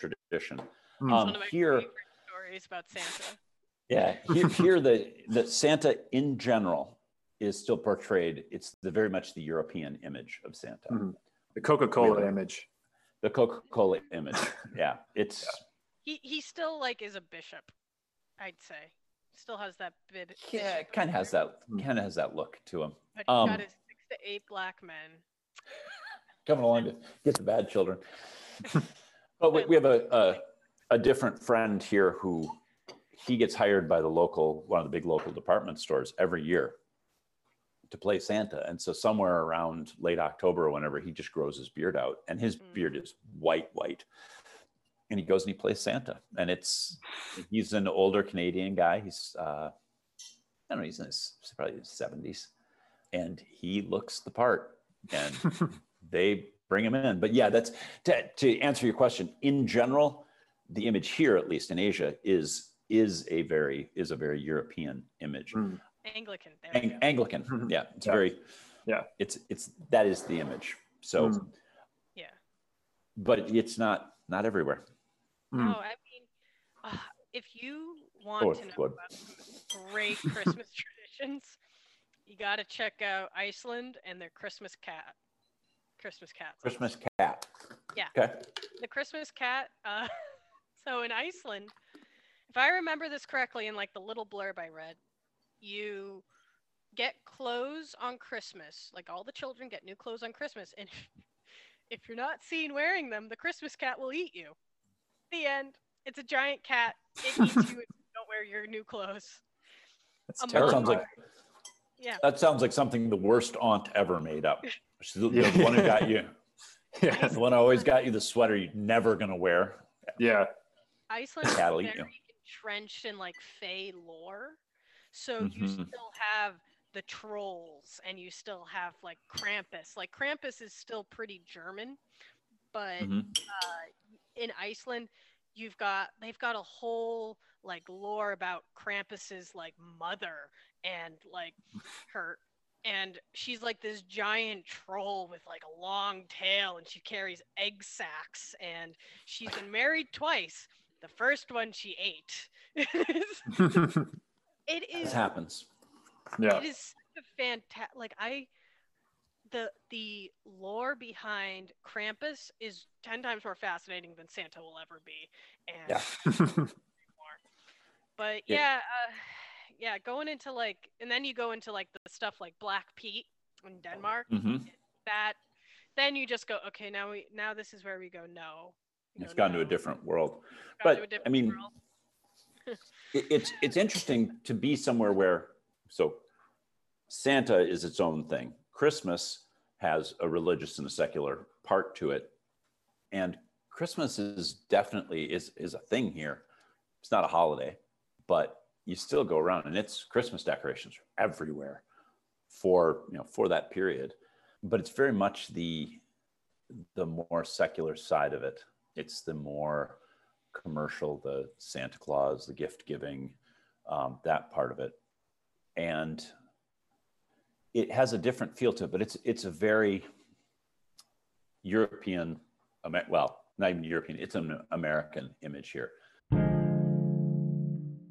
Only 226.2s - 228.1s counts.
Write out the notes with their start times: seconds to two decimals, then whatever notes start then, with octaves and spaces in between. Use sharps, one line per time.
226.32 D3 F3 G#3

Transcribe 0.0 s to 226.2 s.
tradition. Hmm. Um, one of my here, favorite stories about Santa. Yeah, here, here the the Santa in general is still portrayed. It's the very much the European image of Santa, Mhm. The Coca Cola Really? image. the Coca Cola image. Yeah, it's He he still like is a bishop, I'd say. Still has that bit. Yeah, kind of has that kind of has that look to him. But he's Um, got his six to eight black men. Coming along to get the bad children. but we, we have a, a a different friend here who he gets hired by the local one of the big local department stores every year to play Santa. And so somewhere around late October or whenever he just grows his beard out and his Mm. beard is white, white. And he goes and he plays Santa. And it's he's an older Canadian guy. He's uh I don't know, he's in his probably his 70s. And he looks the part. And they bring him in. But yeah, that's to, to answer your question. In general, the image here, at least in Asia, is is a very is a very European image. Mm. Anglican. There we Ang- go. Anglican. Yeah, it's Yeah. very. Yeah. It's it's that is the image. So, Mm. Yeah. but it's not not everywhere. Mm. No, I mean, uh, if you want Oh, to know good. about great Christmas traditions, you got to check out Iceland and their Christmas cat. Christmas cat. Christmas cat. Yeah. Okay. The Christmas cat. Uh, so in Iceland, if I remember this correctly, in like the little blurb I read, you get clothes on Christmas. Like all the children get new clothes on Christmas, and if you're not seen wearing them, the Christmas cat will eat you. The end. It's a giant cat. It eats you if you don't wear your new clothes. That's A That sounds like Yeah. that sounds like something the worst aunt ever made up. She's the, Yeah. the one who got you. yeah, The one who always got you the sweater you're never gonna wear. yeah. Iceland is Cat'll eat very you. Entrenched in like Fey lore. So you Mhm. still have the trolls and you still have like Krampus. Like Krampus is still pretty German, but Mhm. uh, in Iceland, you've got they've got a whole like lore about Krampus's like mother and like her and she's like this giant troll with like a long tail and she carries egg sacks and she's been married twice. The first one she ate. It is. It This happens. yeah. it is such a fantastic like i the the lore behind krampus is 10 times more fascinating than santa will ever be and Yeah. but Yeah. yeah uh, yeah going into like and then you go into like the stuff like black pete in denmark hmm that then you just go okay now we now this is where we go no We It's go, gone to a different world. But, different I mean, it, it's it's interesting to be somewhere where so Santa is its own thing. Christmas has a religious and a secular part to it, and Christmas is definitely is is a thing here. It's not a holiday, but you still go around and it's Christmas decorations everywhere for you know for that period. But it's very much the the more secular side of it. It's the more commercial, the Santa Claus, the gift giving, um, that part of it, and it has a different feel to it. But it's it's a very European, well, not even European. It's an American image here.